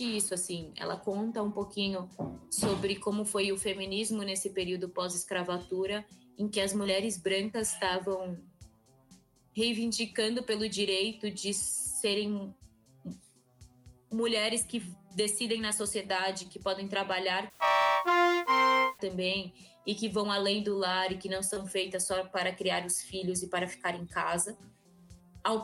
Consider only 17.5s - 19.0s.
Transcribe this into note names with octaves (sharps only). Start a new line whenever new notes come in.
D5 E5 G5 A#5 C#6
F4
C4 A#4 C5 C6